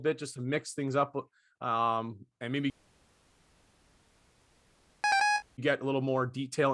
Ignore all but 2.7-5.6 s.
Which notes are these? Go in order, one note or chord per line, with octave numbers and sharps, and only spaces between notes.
G#5
G5
G#5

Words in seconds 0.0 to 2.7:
bit just to mix things up um, and maybe